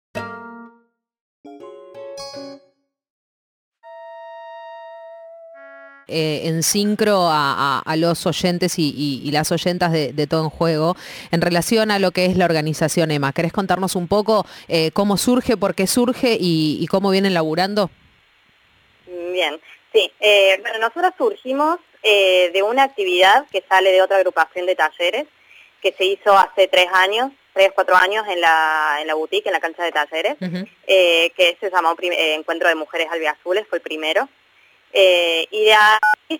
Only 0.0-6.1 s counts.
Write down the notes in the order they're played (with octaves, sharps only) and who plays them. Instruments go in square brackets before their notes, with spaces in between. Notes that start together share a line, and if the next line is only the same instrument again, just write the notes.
[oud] A#3 E5 F5
[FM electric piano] D4 G#4 F5
[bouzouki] F#3 [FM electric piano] F4 G#4 C6
[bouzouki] C#4 A4
[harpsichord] G#5 C#6
[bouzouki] C3 E3 F#3 [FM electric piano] C#4 D5
[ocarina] E5 [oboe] A#5
[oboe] C#4